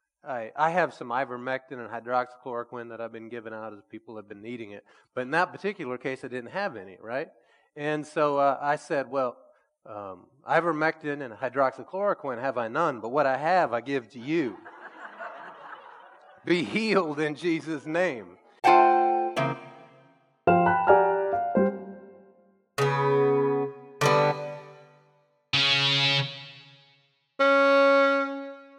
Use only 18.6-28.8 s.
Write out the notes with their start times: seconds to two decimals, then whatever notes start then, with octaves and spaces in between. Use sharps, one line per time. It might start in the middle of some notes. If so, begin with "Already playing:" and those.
18.64 A3 F4 C5 F#5 G5 A5
19.36 C#3 E3 A#3 C4
20.47 F3 F5 G5 C6 F6 E7
20.66 G5 A5 B5 F#6
20.87 G4 D5 F#5 G#5 A#5 F6
21.33 F5
21.55 G3 C5
22.78 C#3 B3
24.01 D3 G3 B3
25.54 C#3 C#4
27.40 C#4